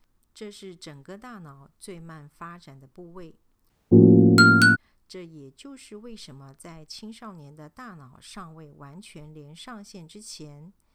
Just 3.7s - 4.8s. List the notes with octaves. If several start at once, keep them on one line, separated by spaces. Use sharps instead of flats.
A2 F3 A#3 C#4 F#4
F6
F#6